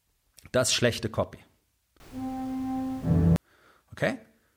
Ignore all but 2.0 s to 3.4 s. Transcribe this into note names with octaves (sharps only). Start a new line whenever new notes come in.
C4
C2 F2 B2 D3 E3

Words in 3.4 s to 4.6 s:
Okay?